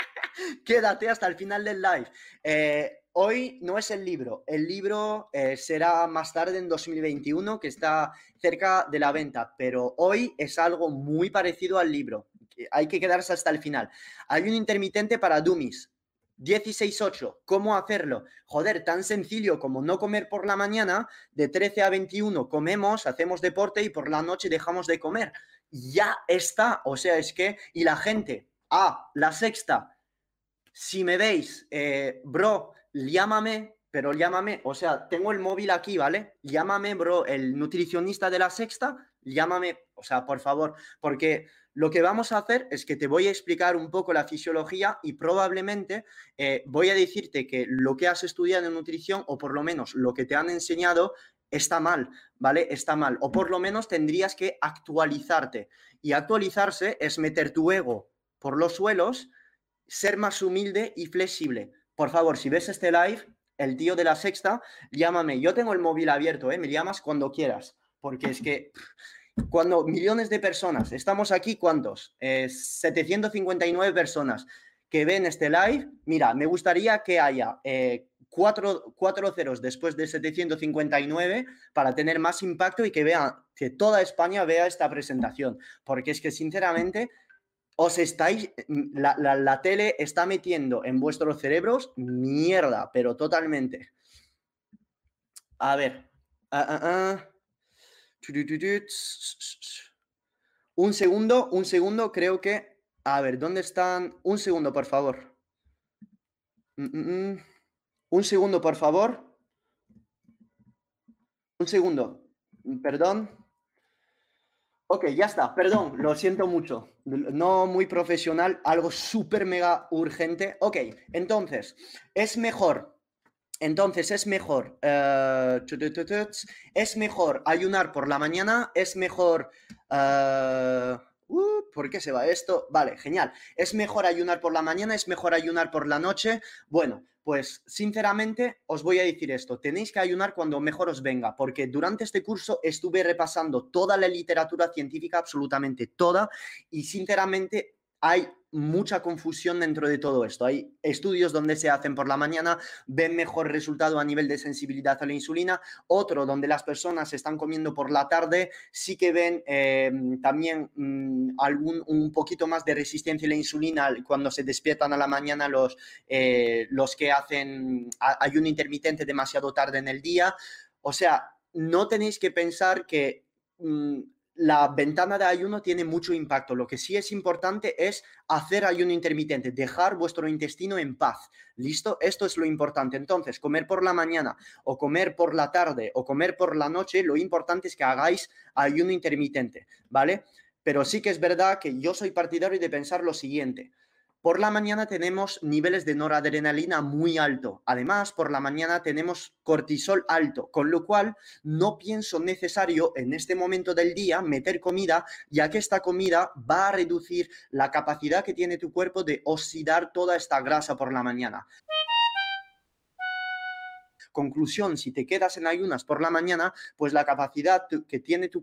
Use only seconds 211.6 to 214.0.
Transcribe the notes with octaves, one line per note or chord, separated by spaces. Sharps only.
D#5
A#5
G5
F#5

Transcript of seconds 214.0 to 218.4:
Conclusión, si te quedas en ayunas por la mañana, pues la capacidad que tiene tu